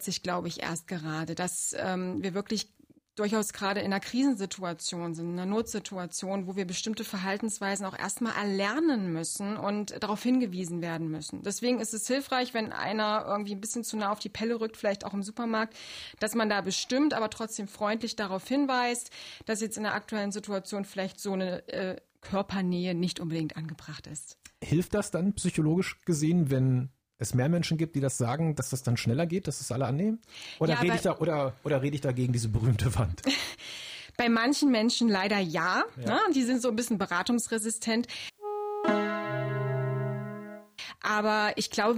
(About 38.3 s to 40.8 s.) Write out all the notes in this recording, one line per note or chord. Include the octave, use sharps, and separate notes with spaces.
G#4
G#3 E4
C3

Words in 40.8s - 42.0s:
Aber ich glaube,